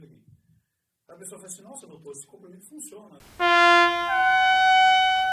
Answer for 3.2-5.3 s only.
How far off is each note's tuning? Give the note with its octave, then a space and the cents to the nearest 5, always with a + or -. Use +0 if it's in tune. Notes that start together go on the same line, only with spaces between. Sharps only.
F4 -15
F#5 +25